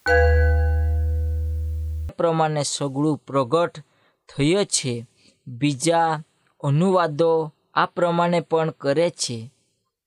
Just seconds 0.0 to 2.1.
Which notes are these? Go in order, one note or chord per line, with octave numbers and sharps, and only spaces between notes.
D#2 B4 F5 G#6